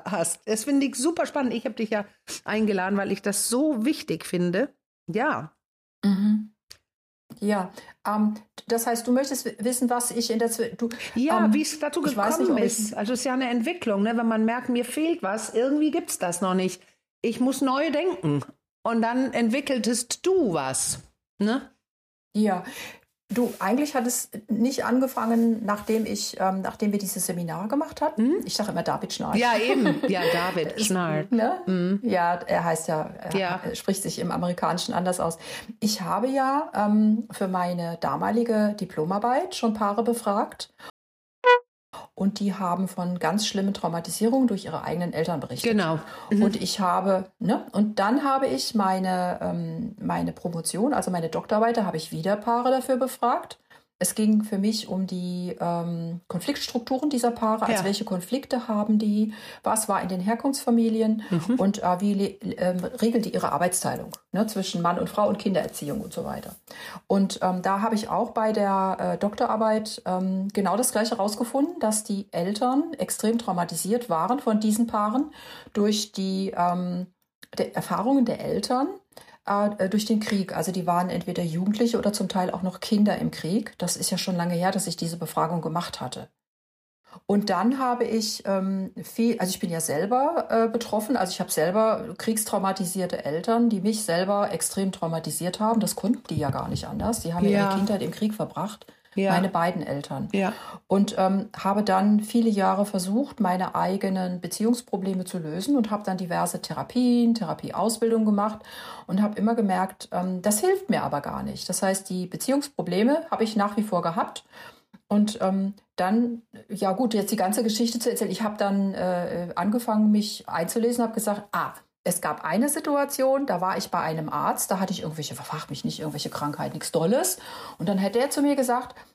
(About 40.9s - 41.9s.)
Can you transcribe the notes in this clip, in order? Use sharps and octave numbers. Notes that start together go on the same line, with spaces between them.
B4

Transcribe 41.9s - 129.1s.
und die haben von ganz schlimmen Traumatisierungen durch ihre eigenen Eltern berichtet. Genau. Mhm. Und ich habe, ne, und dann habe ich meine, ähm, meine Promotion, also meine Doktorarbeit, da habe ich wieder Paare dafür befragt. Es ging für mich um die ähm, Konfliktstrukturen dieser Paare, also ja. welche Konflikte haben die, was war in den Herkunftsfamilien mhm. und äh, wie äh, regelt die ihre Arbeitsteilung ne, zwischen Mann und Frau und Kindererziehung und so weiter. Und ähm, da habe ich auch bei der äh, Doktorarbeit ähm, genau das Gleiche herausgefunden, dass die Eltern extrem traumatisiert waren von diesen Paaren durch die ähm, der Erfahrungen der Eltern äh, durch den Krieg. Also die waren entweder Jugendliche oder zum Teil auch noch Kinder im Krieg. Das ist ja schon lange her, dass ich diese Befragung gemacht hatte. Und dann habe ich ähm, viel, also ich bin ja selber äh, betroffen, also ich habe selber kriegstraumatisierte Eltern, die mich selber extrem traumatisiert haben. Das konnten die ja gar nicht anders. Die haben ja ihre Kindheit im Krieg verbracht ja. meine beiden Eltern. Ja. Und ähm, habe dann viele Jahre versucht, meine eigenen Beziehungsprobleme zu lösen und habe dann diverse Therapien, Therapieausbildung gemacht und habe immer gemerkt, ähm, das hilft mir aber gar nicht. Das heißt, die Beziehungsprobleme habe ich nach wie vor gehabt. Und ähm, dann, ja gut, jetzt die ganze Geschichte zu erzählen. Ich habe dann äh, angefangen, mich einzulesen, habe gesagt, ah, es gab eine Situation, da war ich bei einem Arzt, da hatte ich irgendwelche, verfach mich nicht, irgendwelche Krankheit, nichts Dolles. Und dann hat der zu mir gesagt,